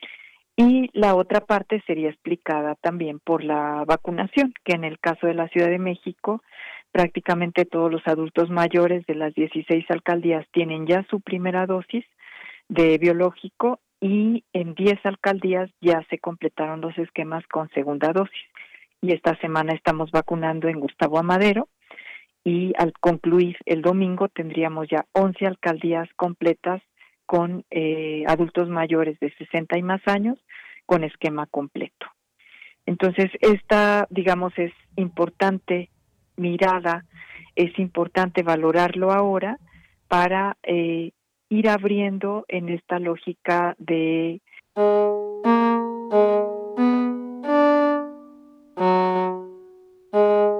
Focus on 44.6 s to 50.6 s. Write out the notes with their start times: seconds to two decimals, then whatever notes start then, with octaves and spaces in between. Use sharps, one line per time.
44.77 G#3
45.45 A#3
46.12 G#3
46.78 B3
47.46 D4
48.79 F#3
50.14 G#3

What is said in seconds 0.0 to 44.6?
Y la otra parte sería explicada también por la vacunación, que en el caso de la Ciudad de México prácticamente todos los adultos mayores de las 16 alcaldías tienen ya su primera dosis de biológico y en 10 alcaldías ya se completaron los esquemas con segunda dosis. Y esta semana estamos vacunando en Gustavo Amadero y al concluir el domingo tendríamos ya 11 alcaldías completas con eh, adultos mayores de 60 y más años con esquema completo. Entonces, esta, digamos, es importante mirada, es importante valorarlo ahora para eh, ir abriendo en esta lógica de